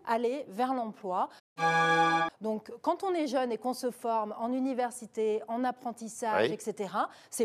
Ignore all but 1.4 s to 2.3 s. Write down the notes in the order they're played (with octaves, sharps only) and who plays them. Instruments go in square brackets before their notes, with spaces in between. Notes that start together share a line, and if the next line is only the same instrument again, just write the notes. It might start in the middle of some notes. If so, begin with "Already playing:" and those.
[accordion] E3 D6 [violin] G#5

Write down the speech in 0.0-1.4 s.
aller vers l'emploi.